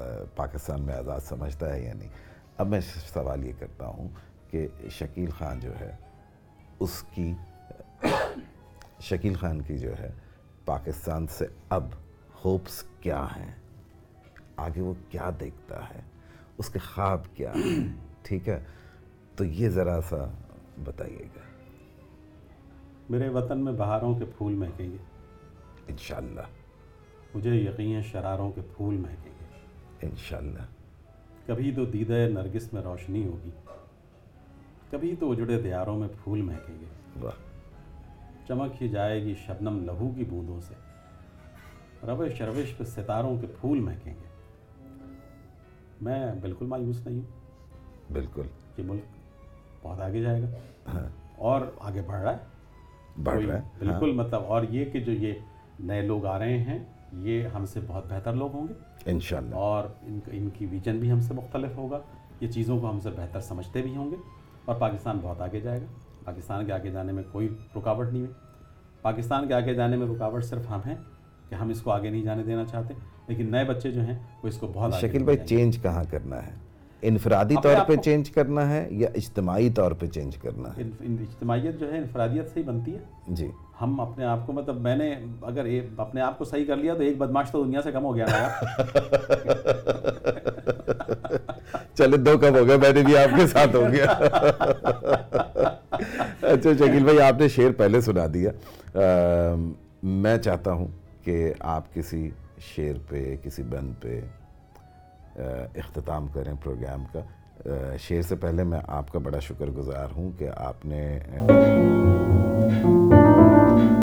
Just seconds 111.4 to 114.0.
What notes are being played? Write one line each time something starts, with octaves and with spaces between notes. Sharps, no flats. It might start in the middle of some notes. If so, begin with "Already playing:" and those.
Already playing: A1
G#2 C#4
F3
G#1
G#1
A2
F3
A1 D4
D#4
A1 E4
D4
A#2